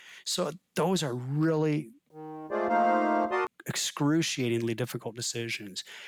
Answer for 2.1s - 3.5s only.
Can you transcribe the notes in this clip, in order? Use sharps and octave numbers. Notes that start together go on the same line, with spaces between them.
D#3
G#3 A3 F4 G#4 C5 D5
F3 A3 A#3 D#4 C5 F5
F#4 A#4 D5 A5 C6 D#6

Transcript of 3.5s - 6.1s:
excruciatingly difficult decisions.